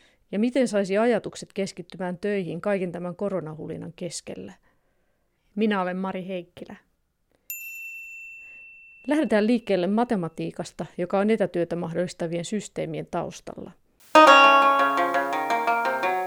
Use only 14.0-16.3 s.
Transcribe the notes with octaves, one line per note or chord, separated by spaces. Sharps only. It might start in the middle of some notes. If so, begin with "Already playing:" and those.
D#4
D#3 C#4
A3
A3
C#3
F3
C#3
D#3
A#3
A#3
C3
F#3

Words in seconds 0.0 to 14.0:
Ja miten saisi ajatukset keskittymään töihin kaiken tämän koronahulinan keskellä? Minä olen Mari Heikkilä. Lähdetään liikkeelle matematiikasta, joka on etätyötä mahdollistavien systeemien taustalla.